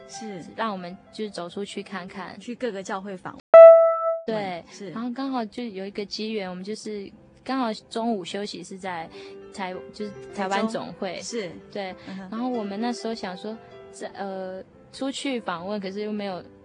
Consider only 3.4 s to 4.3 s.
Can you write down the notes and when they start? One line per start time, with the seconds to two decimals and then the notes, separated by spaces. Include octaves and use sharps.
3.54 E5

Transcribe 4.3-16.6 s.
对，是，然后刚好就有一个机缘，我们就是刚好中午休息是在。台就是台湾总会是对，然后我们那时候想说，这呃出去访问，可是又没有